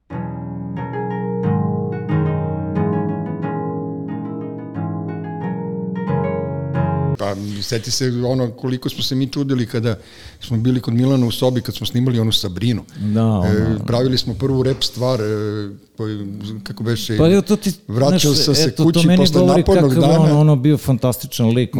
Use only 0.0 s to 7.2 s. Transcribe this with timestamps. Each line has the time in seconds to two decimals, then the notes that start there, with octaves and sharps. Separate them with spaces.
0.10 E2 B2 F#3 C#4
0.76 B2 F#3 A#4
0.93 G#4
1.10 A#4
1.43 G#2 D#3 G#3
1.92 F#4
2.09 F#2 D#3 G#3 D#4
2.26 D#4
2.75 G#2 E3 G#3 B3
2.93 C#4
3.09 C#4
3.26 B3
3.42 A#2 G#3 C#4
4.08 A#2 G#3 D#4
4.25 E4
4.41 D#4
4.58 B3
4.74 G#2 E3 G#3 C#4
5.08 F#4
5.24 G#4
5.40 B2 F#3 A#4
5.95 A#4
6.07 F#2 C#3 E3 G#3 B4
6.24 C#5
6.74 F#2 C#3 E3 G#3